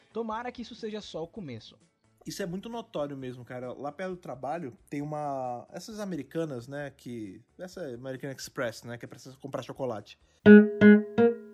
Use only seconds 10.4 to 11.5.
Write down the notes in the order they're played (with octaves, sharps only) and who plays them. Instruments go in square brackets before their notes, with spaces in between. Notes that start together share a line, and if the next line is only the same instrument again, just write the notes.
[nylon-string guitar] G#3
G#3
A#3